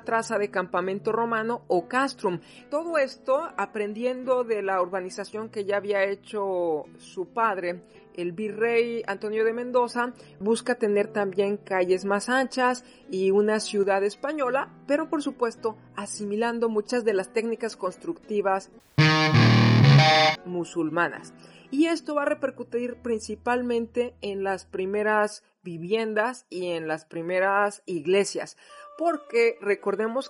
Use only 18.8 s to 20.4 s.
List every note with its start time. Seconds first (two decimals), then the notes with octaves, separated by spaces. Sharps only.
18.99 D#3
19.34 A#2 D#3
19.82 C#3 B4
19.98 D#5 G5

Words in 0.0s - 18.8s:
traza de campamento romano o castrum. Todo esto aprendiendo de la urbanización que ya había hecho su padre, el virrey Antonio de Mendoza, busca tener también calles más anchas y una ciudad española, pero por supuesto asimilando muchas de las técnicas constructivas